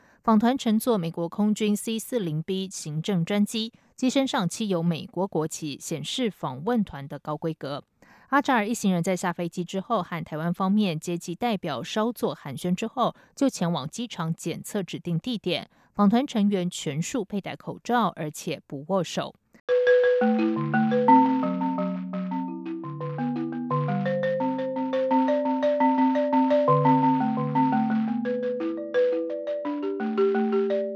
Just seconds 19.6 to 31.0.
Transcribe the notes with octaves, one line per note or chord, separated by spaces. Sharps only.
B4
B4
B4
A3
E4
D3
A3
B4
C4
C4
F#3
C4
F#3
F#3
F#3
C4
E4
E4
D3
D3
B3
E4
B3
D3
G3
C5
C5
C4
C5
C4
C5
C4
D5
C4
D5
C4
C4
D5
C4
D5
D3
C4
C4
A3
D3
C4
A3
A3
B3
B4
B4
E4
D5
B4
E4
D5
D5
D4
G4
A3
G4
A3
G4
D5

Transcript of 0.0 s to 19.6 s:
访团乘坐美国空军 C 四零 B 行政专机，机身上漆有美国国旗，显示访问团的高规格。阿扎尔一行人在下飞机之后，和台湾方面接机代表稍作寒暄之后，就前往机场检测指定地点。访团成员全数佩戴口罩，而且不握手。